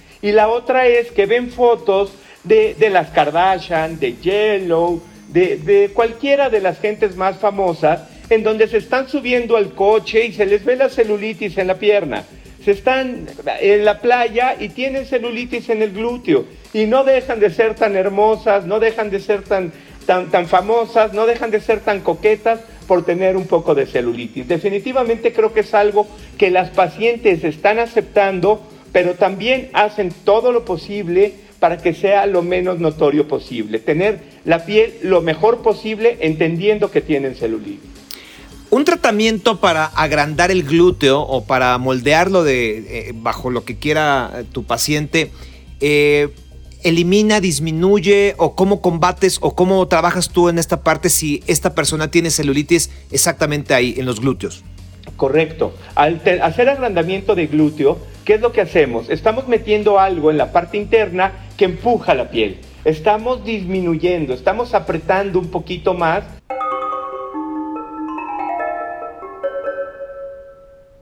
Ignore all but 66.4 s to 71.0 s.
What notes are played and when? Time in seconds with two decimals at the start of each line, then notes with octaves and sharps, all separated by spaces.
66.50 C5 G5
66.61 D#6
66.71 G4 C#6
66.82 D#6
66.92 C5 C#6
67.13 G4
67.34 D#4
67.55 D#4
67.76 A#4
67.97 D#4
68.08 C6
68.18 F4 A#5
68.28 G#5
68.39 F4 G5
68.49 F5
68.59 A#4 D#5
68.80 A#4
69.02 A#4
69.22 G4
69.43 A#4 C#5
69.64 A#4 C#5